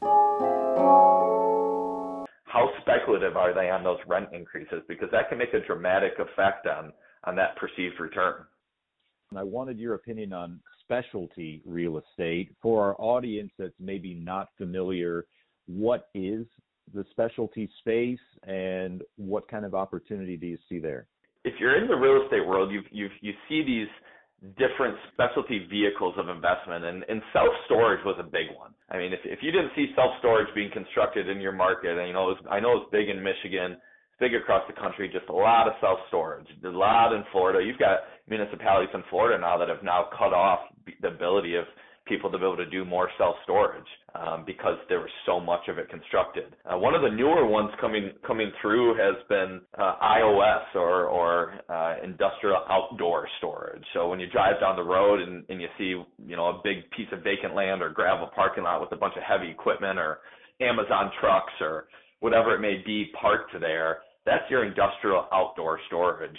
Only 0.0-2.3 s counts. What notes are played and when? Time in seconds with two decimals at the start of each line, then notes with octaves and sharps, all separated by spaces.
0.02 G#4 D5
0.40 C4 F4 E5
0.76 F#3 C#4
1.20 A4